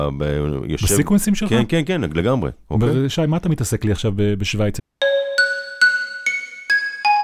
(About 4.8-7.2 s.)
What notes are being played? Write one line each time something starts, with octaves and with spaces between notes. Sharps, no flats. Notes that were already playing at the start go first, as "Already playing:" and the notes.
C#5
F#6
F#6
C#7
G#6
G#5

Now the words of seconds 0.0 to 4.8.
ב... יושב... ב sequences שלך? כן, כן, כן, לגמרי. אוקיי? שי, מה אתה מתעסק לי עכשיו בשוויץ?